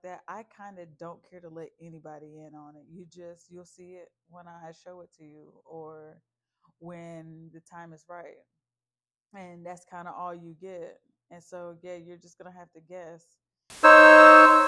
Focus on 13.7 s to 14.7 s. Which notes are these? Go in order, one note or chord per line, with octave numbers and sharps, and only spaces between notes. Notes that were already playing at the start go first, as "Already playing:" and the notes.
D#4 C5 C#5 E6